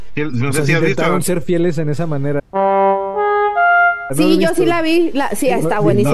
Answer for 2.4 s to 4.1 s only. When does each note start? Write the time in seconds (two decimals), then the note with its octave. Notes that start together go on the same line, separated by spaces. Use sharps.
2.54 G3
3.15 G#4
3.56 F5